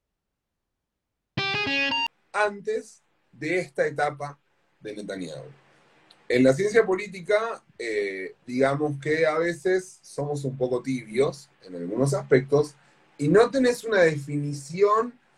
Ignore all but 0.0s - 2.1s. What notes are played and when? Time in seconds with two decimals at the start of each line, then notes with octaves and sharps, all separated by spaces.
1.39 G4
1.55 G#4
1.67 C#4
1.92 A#5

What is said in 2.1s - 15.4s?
antes de esta etapa de Netanyahu. En la ciencia política, eh, digamos que a veces somos un poco tibios en algunos aspectos y no tenés una definición,